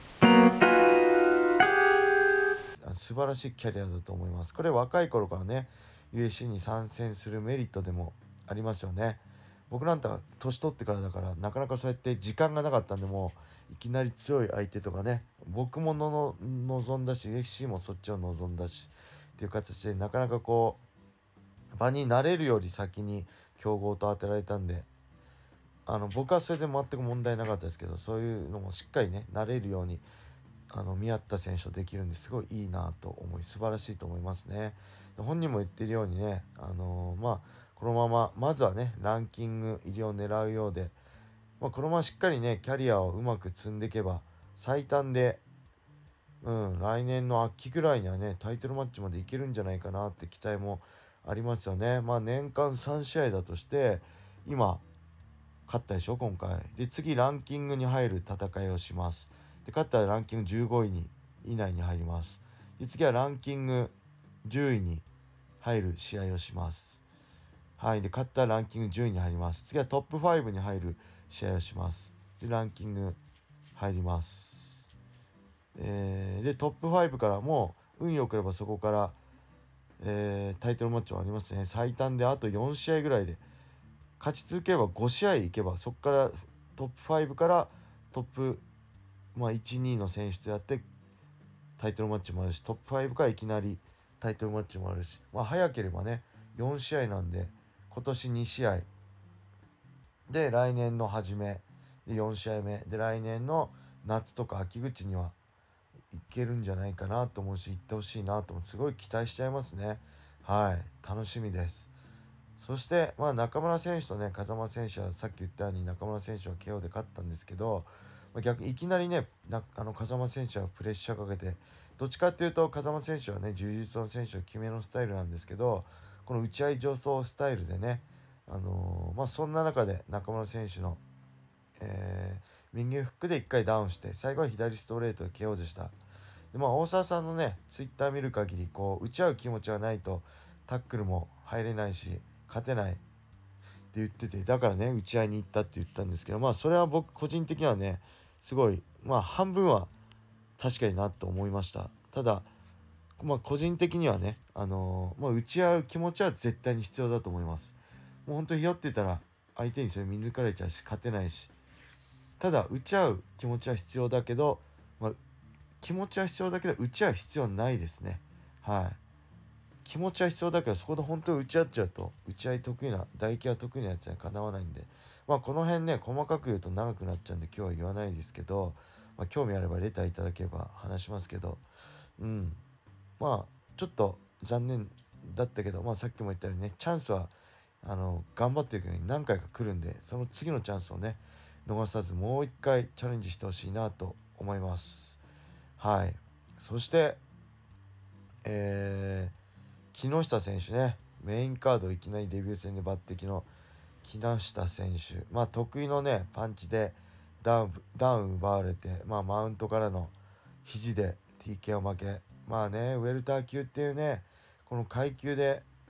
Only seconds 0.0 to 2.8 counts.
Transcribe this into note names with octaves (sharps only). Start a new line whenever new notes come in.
F#3 A#3 B3 A#5
D#4 F4 F#4 B4 G#5
G4 G#4 F#5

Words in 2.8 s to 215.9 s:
素晴らしいキャリアだと思います。これ若い頃からね USC に参戦するメリットでも ありますよね。僕なんか年取ってからだからなかなかそうやって時間がなかったんでも ういきなり強い相手とかね僕もの望んだし USC もそっちを望んだし っていう形でなかなかこう場に慣れるより先に強豪と当てられたんであの僕はそれで全く問題なかったですけどそういうのもしっかりね慣れるようにあの見合った選手とできるんですごいいいなと思い素晴らしいと思いますね。本人も言ってるようにね、あのー、まあ、このまままずはねランキング入りを狙うようで、まあ、このまましっかりねキャリアをうまく積んでいけば最短で、うん、来年の秋ぐらいにはねタイトルマッチまでいけるんじゃないかなって期待もありますよね。まあ年間3試合だとして 今勝ったでしょ今回。で次ランキングに入る戦いをします。で勝ったらランキング15位に 以内に入ります。で次はランキング 10位に 入る試合をします。はい。で、勝ったらランキング10位に入ります。次はトップ5に入る 試合をします。で、ランキング入ります。えー、で、トップ5からも、運良ければそこから、えー、タイトルマッチはありますね。最短であと4試合ぐらいで、勝ち続ければ5試合いけば、そこから トップ5から トップ まあ、1、2の選手とやって タイトルマッチもあるしトップ5からいきなり タイトルマッチもあるし、まあ、早ければね 4試合なんで 今年2試合。で来年の初め で4試合目。で来年の夏とか秋口にはいけるんじゃないかなと思うし行ってほしいなと思う。すごい期待しちゃいますね。はい。楽しみです。そしてまあ中村選手とね風間選手はさっき言ったように中村選手は KO で勝ったんですけど 逆いきなりねあの風間選手はプレッシャーかけてどっちかっていうと風間選手はね柔術の選手は決めのスタイルなんですけどこの打ち合い助走スタイルでね、あのー、まあ、そんな中で中村選手の、えー、右フックで1回ダウンして最後は左ストレートで KO でした。でまあ、大沢さんのねツイッター見る限りこう打ち合う気持ちはないとタックルも入れないし勝てないって言っててだからね打ち合いに行ったって言ったんですけどまあそれは僕個人的にはねすごいまあ半分は確かになと思いましたただまあ個人的にはねあのー、まあ、打ち合う気持ちは絶対に必要だと思います。もうほんとひよってたら相手にそれ見抜かれちゃうし勝てないし。ただ打ち合う気持ちは必要だけど、まあ、気持ちは必要だけど打ち合う必要はないですね。はい。気持ちは必要だけどそこで本当に打ち合っちゃうと打ち合い得意な唾液は得意なやつにはかなわないんで。まあこの辺ね細かく言うと長くなっちゃうんで今日は言わないですけど、まあ、興味あればレターいただければ話しますけど。うん。まあちょっと残念だったけど、まあ、さっきも言ったようにねチャンスはあの頑張っていくように何回か来るんでその次のチャンスをね逃さずもう一回チャレンジしてほしいなと思います。はい。そしてえー、木下選手ねメインカードいきなりデビュー戦で抜擢の木下選手。まあ得意のねパンチでダウン奪われて、まあ、マウントからの 肘で TK を負けまあねウェルター級っていうね この階級で